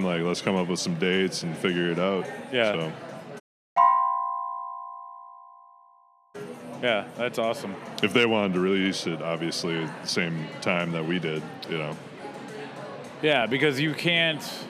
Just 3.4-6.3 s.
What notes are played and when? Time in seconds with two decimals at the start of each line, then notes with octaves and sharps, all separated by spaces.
3.76 F5 G5 B5 C6